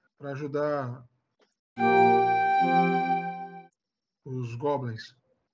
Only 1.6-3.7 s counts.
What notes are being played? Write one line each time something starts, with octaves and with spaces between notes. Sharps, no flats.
A#2 F3 A#3 G4 G5
G5
F3 C4 G4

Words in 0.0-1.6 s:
para ajudar